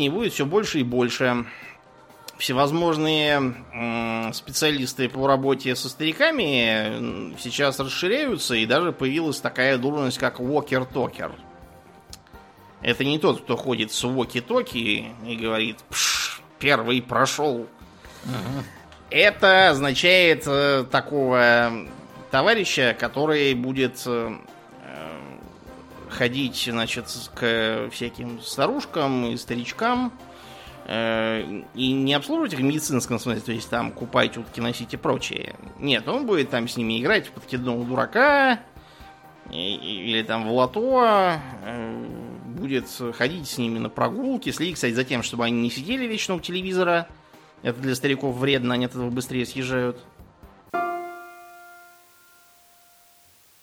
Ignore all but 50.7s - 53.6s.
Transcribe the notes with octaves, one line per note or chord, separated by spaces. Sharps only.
F4 F5 D6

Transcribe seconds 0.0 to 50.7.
ней будет все больше и больше. Всевозможные специалисты по работе со стариками сейчас расширяются, и даже появилась такая должность, как walker-токер. Это не тот, кто ходит с воки-токи и говорит Пш, первый прошел. Ага. Это означает э, такого товарища, который будет э, ходить, значит, к всяким старушкам и старичкам э, и не обслуживать их в медицинском смысле, то есть там купать, утки носить и прочее. Нет, он будет там с ними играть в подкидного дурака или там в лото, э, будет ходить с ними на прогулки, следить, кстати, за тем, чтобы они не сидели вечно у телевизора. Это для стариков вредно, они от этого быстрее съезжают.